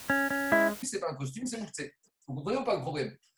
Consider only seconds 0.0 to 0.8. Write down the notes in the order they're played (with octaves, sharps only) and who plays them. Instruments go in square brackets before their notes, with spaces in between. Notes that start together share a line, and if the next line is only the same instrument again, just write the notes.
[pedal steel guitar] C#4
C#4
G#3 E4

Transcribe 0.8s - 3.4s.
Ce n'est pas un costume, c'est mouktsé. Vous comprenez ou pas le problème?